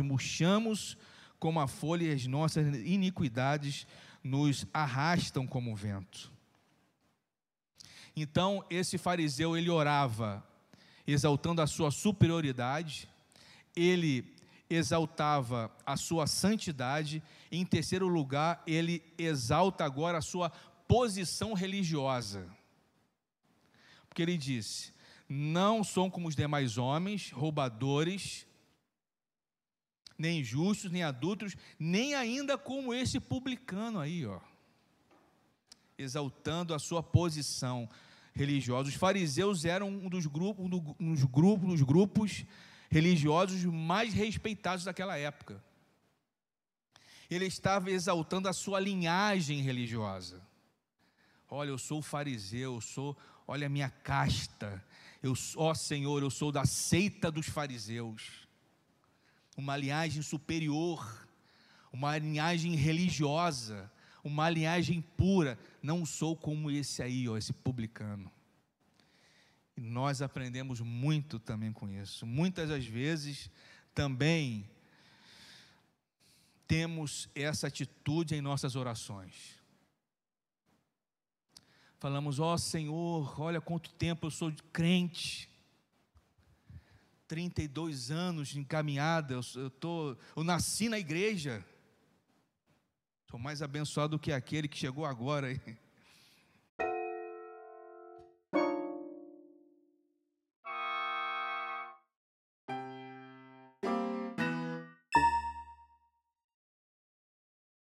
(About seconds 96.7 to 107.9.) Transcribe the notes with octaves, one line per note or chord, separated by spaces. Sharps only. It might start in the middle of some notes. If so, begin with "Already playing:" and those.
F4 A4 E5 F#5 A#6 D#7
D4 D#4 F4 C#5 C#6
A#3 F4 E5 G5 C#6 D#6
C3 G5
G3 A#3 C4 D6
E3 B3 F#6 A#6 E7
D2 A#5 A6 E7